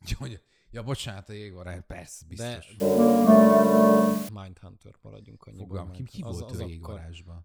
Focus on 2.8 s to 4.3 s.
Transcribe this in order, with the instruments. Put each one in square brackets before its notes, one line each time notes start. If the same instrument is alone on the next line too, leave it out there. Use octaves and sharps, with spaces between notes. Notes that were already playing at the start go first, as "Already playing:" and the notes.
Already playing: [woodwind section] F#2 D3 G3
A#3
F#2 D3 G3 A3
A3